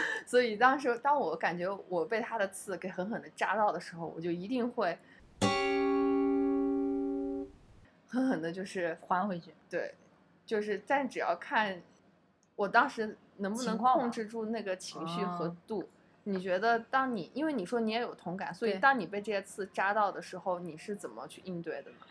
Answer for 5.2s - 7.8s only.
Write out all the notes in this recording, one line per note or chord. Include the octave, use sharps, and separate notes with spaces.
C#4 G4 C#5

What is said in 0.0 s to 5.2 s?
所以当时当我感觉我被他的刺给狠狠的扎到的时候，我就一定会